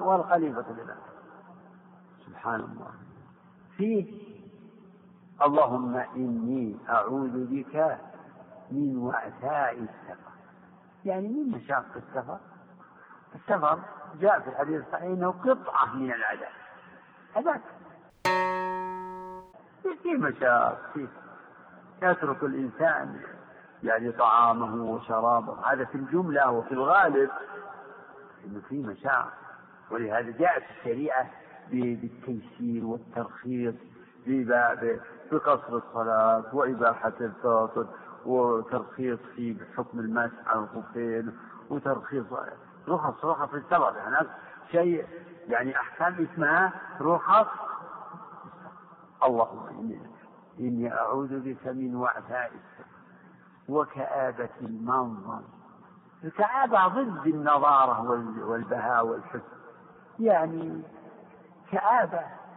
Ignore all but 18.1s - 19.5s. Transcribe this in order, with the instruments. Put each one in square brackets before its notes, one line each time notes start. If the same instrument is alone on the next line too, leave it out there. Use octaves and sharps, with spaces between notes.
[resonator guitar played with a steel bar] F#3